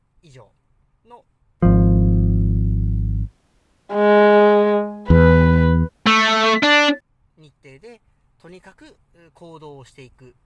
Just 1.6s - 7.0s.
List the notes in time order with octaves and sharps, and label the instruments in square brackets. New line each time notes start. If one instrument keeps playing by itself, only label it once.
[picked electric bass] G#1 F3
[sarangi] G#3
[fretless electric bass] E2 [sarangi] B4
[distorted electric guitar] A3
D4